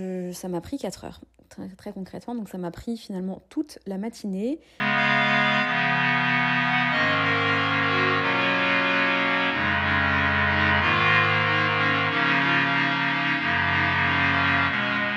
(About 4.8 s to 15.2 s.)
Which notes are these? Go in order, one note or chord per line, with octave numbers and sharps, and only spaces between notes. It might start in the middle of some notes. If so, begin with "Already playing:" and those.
Already playing: C#3 G#3 B3
F5
C#3 F3 B3
F#5
G#2 D#3 A#3 C#4 D#5
A#4
F#4
B2 F#3 A#3 C#4 F4
F2 C#3 G#3 D#4
C#4
D#4
G#2 D#3 A#3 F4
D#4
C#4
C#3 F3 A#3 C#4 D#4
F4
D#4
D#4
F#2 C#3 F3 A#3
D#4
C#4
B2 G#3 C#4